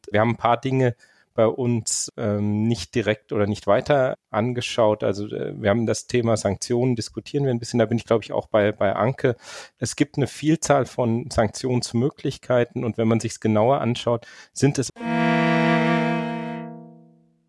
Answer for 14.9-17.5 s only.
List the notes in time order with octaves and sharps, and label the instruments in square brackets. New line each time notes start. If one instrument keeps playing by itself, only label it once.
[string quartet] E3 A#3